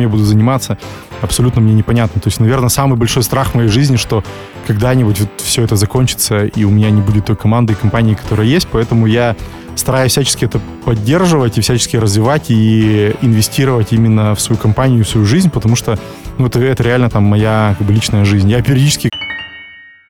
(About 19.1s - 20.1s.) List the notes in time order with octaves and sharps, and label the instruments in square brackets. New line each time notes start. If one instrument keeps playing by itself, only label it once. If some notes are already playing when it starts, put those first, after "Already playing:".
[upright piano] F#7
C#7
A#6
F7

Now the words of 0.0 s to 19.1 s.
я буду заниматься, абсолютно мне непонятно. То есть, наверное, самый большой страх в моей жизни, что когда-нибудь вот все это закончится, и у меня не будет той команды и компании, которая есть, поэтому я стараюсь всячески это поддерживать и всячески развивать и инвестировать именно в свою компанию, в свою жизнь, потому что ну, это, это реально там моя как бы, личная жизнь. Я периодически,